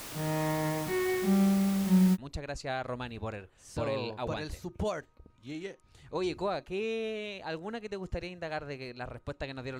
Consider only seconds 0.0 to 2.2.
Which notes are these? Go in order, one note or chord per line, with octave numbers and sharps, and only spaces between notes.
D#3
F#4
G3
F#3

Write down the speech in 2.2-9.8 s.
Muchas gracias, Romani, por el, por el So, Por aguante. el support. Oye, Coa, ¿qué, ¿alguna que te gustaría indagar de que- la respuesta que nos dieron